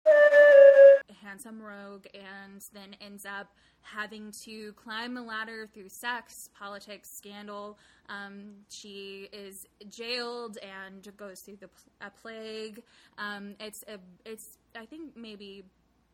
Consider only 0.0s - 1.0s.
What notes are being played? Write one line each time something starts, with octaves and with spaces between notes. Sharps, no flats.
D#5
D5
D5
C#5
C#5